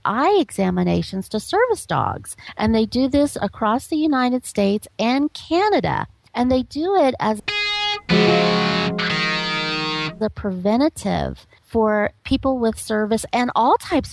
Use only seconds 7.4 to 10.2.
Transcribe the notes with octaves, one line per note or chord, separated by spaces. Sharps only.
G#4
D3 F3 G#3 B3 F#4
C#3 F#3 F4
D#3